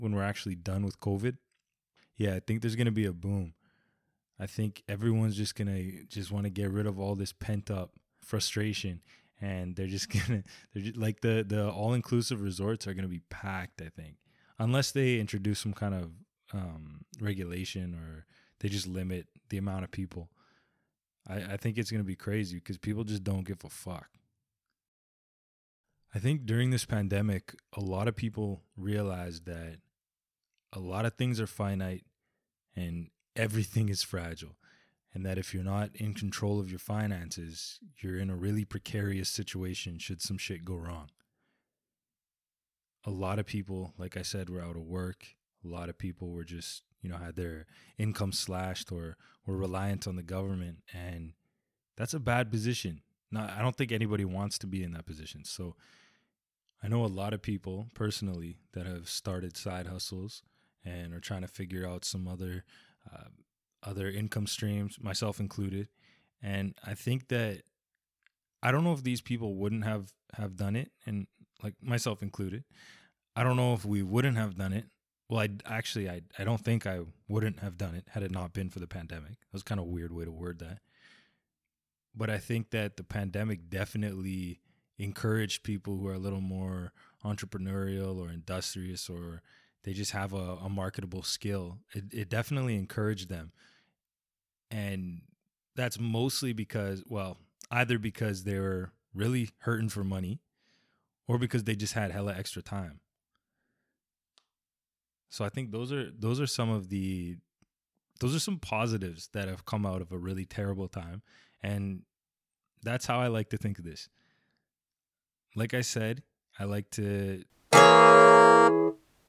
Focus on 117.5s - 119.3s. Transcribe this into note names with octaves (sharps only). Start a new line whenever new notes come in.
E3 A#3 G#4 A#4 C#5